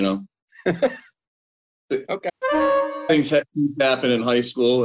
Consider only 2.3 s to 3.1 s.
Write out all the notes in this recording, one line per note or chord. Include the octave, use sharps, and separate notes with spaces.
C5
D5
D#4
C#5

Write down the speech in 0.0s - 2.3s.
know, Okay.